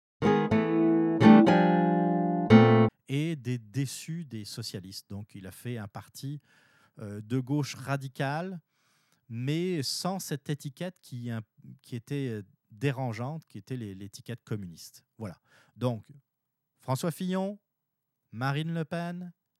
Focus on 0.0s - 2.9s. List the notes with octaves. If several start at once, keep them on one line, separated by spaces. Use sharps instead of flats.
D#3 G#3 B3 G#4
E3 A3 B3
D3 E3 G3 A3 B3 D4
F3 G3 D4 G#5
A#2 A3 B3 C4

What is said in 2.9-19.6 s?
et des déçus des socialistes. Donc il a fait un parti euh, de gauche radicale, mais sans cette étiquette qui, qui était euh, dérangeante, qui était l'étiquette communiste. Voilà. Donc François Fillon, Marine Le Pen,